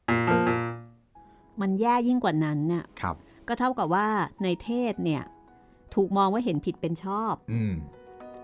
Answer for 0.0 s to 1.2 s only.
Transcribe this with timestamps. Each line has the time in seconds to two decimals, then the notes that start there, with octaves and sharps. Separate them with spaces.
0.08 A#2
0.27 F3 A#3
0.47 A#2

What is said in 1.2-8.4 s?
มันแย่ยิ่งกว่านั้นเนี่ยครับก็เท่ากับว่าในเทศเนี่ยถูกมองว่าเห็นผิดเป็นชอบอืม